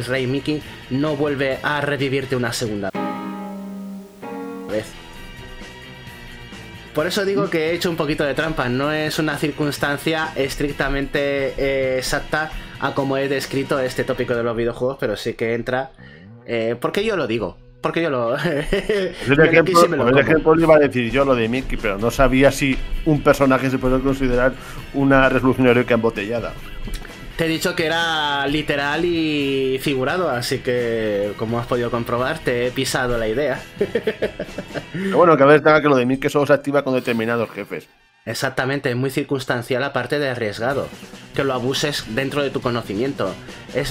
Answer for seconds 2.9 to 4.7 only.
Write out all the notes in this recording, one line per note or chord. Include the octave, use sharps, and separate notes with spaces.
G3 C4 D#4 G#4
G3 A#3 C#4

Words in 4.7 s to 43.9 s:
vez. Por eso digo que he hecho un poquito de trampa, no es una circunstancia estrictamente eh, exacta a como he descrito este tópico de los videojuegos, pero sí que entra eh, porque yo lo digo. Porque yo lo. Pues el ejemplo, me lo como. ejemplo iba a decir yo lo de Mickey, pero no sabía si un personaje se puede considerar una resolución heroica embotellada. Te he dicho que era literal y figurado, así que, como has podido comprobar, te he pisado la idea. Pero bueno, que a veces tenga que lo de Mickey solo se activa con determinados jefes. Exactamente, es muy circunstancial aparte de arriesgado. Que lo abuses dentro de tu conocimiento. Es